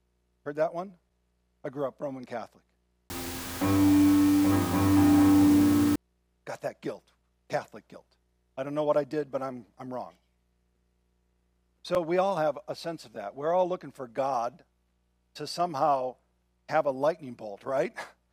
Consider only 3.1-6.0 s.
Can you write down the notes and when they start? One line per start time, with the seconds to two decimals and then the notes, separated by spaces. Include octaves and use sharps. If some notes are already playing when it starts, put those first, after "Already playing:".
Already playing: F2
3.61 G2
4.44 G2
4.51 F2
4.73 G2
4.97 F2
5.18 G2
5.41 A#2